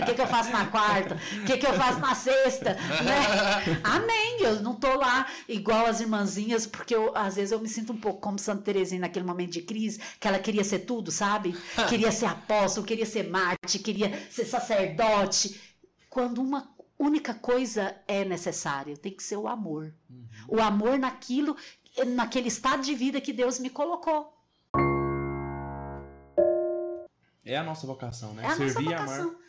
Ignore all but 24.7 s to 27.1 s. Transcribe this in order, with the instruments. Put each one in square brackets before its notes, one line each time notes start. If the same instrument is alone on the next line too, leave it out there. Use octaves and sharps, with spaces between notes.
[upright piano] C#2 C7 [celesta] C#6
[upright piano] F4 [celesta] D5 D#5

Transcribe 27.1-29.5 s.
É a nossa vocação, né? É a Servir e nossa amar. vocação.